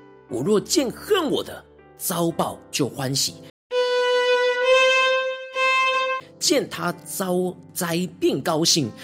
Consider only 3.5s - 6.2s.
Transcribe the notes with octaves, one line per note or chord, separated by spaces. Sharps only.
B4
C5
C5